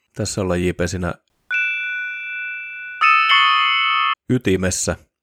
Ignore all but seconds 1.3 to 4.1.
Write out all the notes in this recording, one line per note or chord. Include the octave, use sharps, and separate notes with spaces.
F#6 D7 E7
D#6 E6 A6 C#7 D#7 E7
C#6 A6 C7 C#7 F#7 G7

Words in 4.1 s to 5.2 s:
ytimessä,